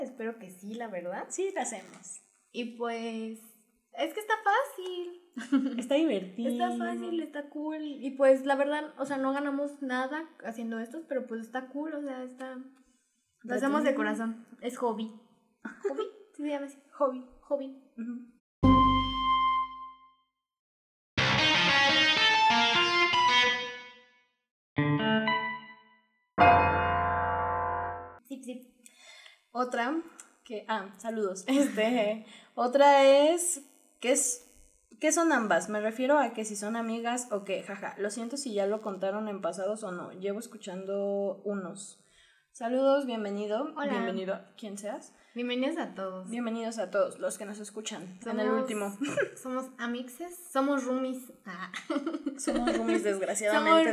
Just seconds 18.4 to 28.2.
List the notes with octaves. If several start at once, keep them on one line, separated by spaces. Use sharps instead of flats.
G1 C4 C6
C2
D#4
F3
C#4
D#4
A4
A5
A#3
F4
B5
B3
D3
A3
B5
G1 F2 F5 D#7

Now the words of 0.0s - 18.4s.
Espero que sí, la verdad. Sí, lo hacemos. Y pues. Es que está fácil. Está divertido. Está fácil, está cool. Y pues la verdad, o sea, no ganamos nada haciendo esto, pero pues está cool, o sea, está. Lo hacemos de corazón. Es hobby. ¿Hobby? Sí, se llama así. Hobby. Hobby. Ujú.